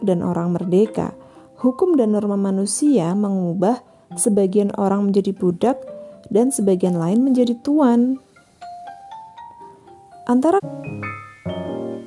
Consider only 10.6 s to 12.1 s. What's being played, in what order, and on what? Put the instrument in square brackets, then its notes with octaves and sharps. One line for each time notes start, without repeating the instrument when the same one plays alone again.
[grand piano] D3 C#4 D#4
G#2 C#3 G#4 D#7
D#6 E6 A6 C7 C#7 D#7
F#2 F3 D#5 G7
A#2 G3 A#3 C#4 D#4 F4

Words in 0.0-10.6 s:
dan orang merdeka. Hukum dan norma manusia mengubah sebagian orang menjadi budak dan sebagian lain menjadi tuan. Antara